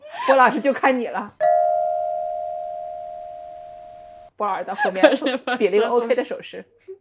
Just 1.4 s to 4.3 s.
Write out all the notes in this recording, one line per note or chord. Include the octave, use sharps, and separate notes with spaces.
D#5 F5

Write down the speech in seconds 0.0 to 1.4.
波老师就看你了。